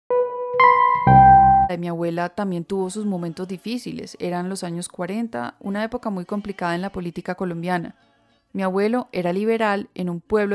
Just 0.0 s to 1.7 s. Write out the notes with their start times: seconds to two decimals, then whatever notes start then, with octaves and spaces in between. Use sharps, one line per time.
0.10 B4
0.60 B5 C6
1.07 C2 G5